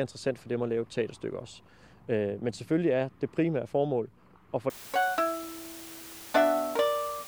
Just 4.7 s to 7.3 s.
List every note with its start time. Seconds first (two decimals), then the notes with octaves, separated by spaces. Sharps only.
4.94 C#5 F#5
5.18 E4
6.34 B3 D4 F#4 E5
6.75 A#4 D5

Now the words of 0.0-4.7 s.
interessant for dem at lave et teaterstykke også. Øh, men selvfølgelig er det primære formål at få